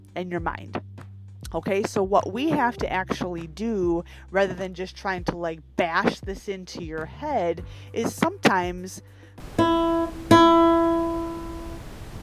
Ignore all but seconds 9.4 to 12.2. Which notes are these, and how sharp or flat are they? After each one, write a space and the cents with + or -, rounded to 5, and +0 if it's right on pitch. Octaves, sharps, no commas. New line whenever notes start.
E4 +15
E4 +20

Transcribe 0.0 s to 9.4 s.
and your mind. Okay, so what we have to actually do rather than just trying to like bash this into your head is sometimes